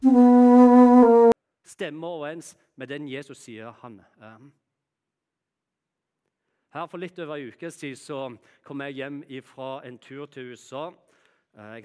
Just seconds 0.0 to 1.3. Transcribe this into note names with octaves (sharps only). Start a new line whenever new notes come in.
C4
B3
A#3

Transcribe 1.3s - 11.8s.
stemmer overens med den Jesus sier han er. Her For litt over en uke siden så kom jeg hjem fra en tur til USA. Eh, jeg